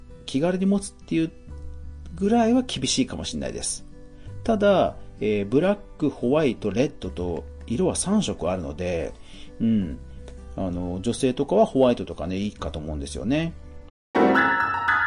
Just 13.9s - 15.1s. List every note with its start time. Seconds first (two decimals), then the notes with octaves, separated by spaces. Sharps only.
14.15 E3 G3 A3 C4 F#4 A#4
14.35 A#5 E6 F#6 G#6 A6 B6
14.60 E6
14.74 A#5
14.88 D#6 F6 F#6 G#6 A6 B6